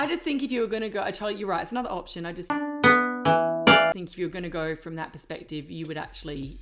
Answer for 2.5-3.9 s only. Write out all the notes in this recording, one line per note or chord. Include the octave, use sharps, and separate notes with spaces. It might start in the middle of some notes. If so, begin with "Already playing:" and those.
Already playing: D4
B3
E3
E3 D5 F5